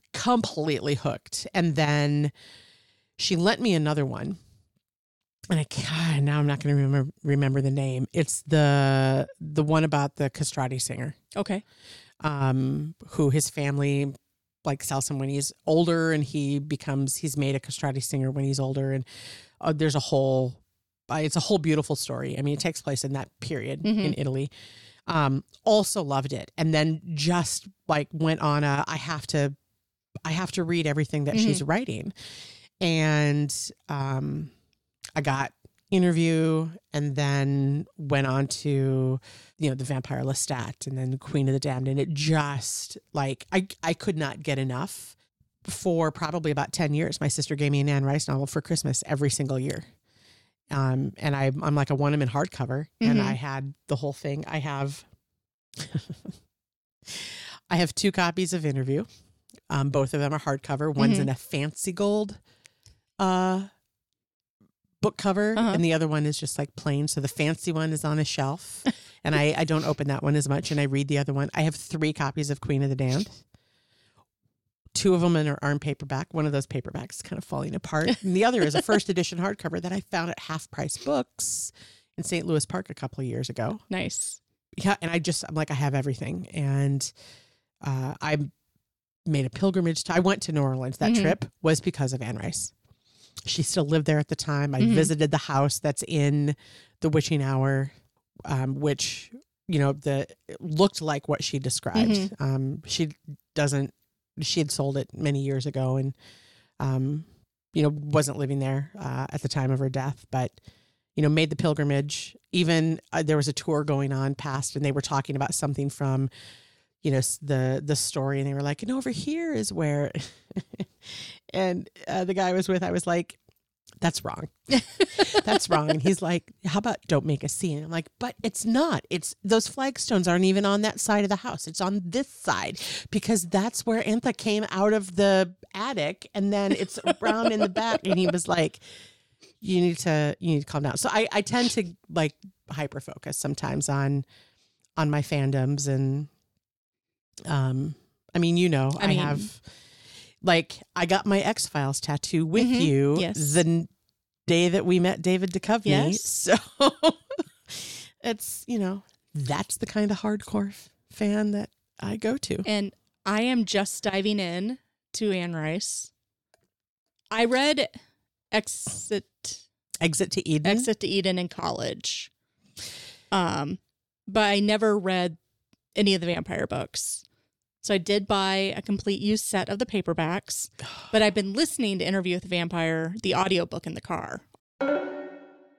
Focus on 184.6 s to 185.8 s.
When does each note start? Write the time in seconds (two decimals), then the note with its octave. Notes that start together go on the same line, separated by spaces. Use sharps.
184.81 C#4
184.88 D4
184.95 F#4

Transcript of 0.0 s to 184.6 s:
completely hooked. And then she lent me another one. And I God, now I'm not going to remember remember the name. It's the the one about the castrati singer, Okay. um, who his family like him when he's older, and he becomes he's made a castrati singer when he's older, and uh, there's a whole uh, it's a whole beautiful story. I mean, it takes place in that period in Italy. Um, also loved it, and then just like went on a I have to I have to read everything that she's writing, and um, I got interview and then went on to you know the vampire lestat and then queen of the damned. And it just like i i could not get enough for probably about 10 years. My sister gave me an anne rice novel for christmas every single year. Um and i i'm like a one them in hardcover. And Mhm. i had the whole thing. I have i have two copies of interview. Um both of them are hardcover. One's Mhm. in a fancy gold uh book cover Uh-huh. and the other one is just like plain. So the fancy one is on a shelf and I, I don't open that one as much and i read the other one. I have three copies of queen of the damned. Two of them in are in paperback. One of those paperbacks is kind of falling apart. And the other is a first edition hardcover that i found at half price books in st louis park a couple of years ago. Nice. yeah and i just i'm like i have everything. And uh, i made a pilgrimage to i went to new orleans. That Mhm. trip was because of anne rice she still lived there at the time i Mhm. visited the house that's in the witching hour um, which you know the looked like what she described Mhm. um, she doesn't she had sold it many years ago and um, you know wasn't living there uh, at the time of her death but you know made the pilgrimage even uh, there was a tour going on past and they were talking about something from you know the the story and they were like and over here is where and uh, the guy I was with i was like that's wrong. That's wrong. And he's like how about don't make a scene? I'm like but it's not. It's those flagstones aren't even on that side of the house. It's on this side because that's where antha came out of the attic and then it's around in the back. And he was like you need to you need to calm down. So i i tend to like hyper focus sometimes on on my fandoms and um i mean you know i, I mean- have like i got my x files tattoo with Mhm. you Yes. the n- day that we met david Duchovny. Yes. so it's you know that's the kind of hardcore f- fan that i go to And I am just diving in to Anne Rice. I read Exit exit to eden Exit to Eden in college. Um, but I never read any of the vampire books. So I did buy a complete used set of the paperbacks, but I've been listening to Interview with the Vampire, the audiobook in the car